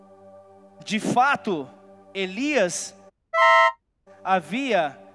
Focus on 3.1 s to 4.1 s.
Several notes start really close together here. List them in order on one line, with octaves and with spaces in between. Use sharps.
E5 C6 A#5